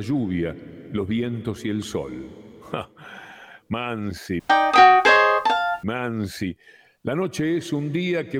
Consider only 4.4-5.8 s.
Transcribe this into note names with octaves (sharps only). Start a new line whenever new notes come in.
D#4 D5 G5
F#4 G5 D#6
G#4 C5 C#5 D#5
F5 A5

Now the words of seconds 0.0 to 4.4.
lluvia, los vientos y el sol. Mansi,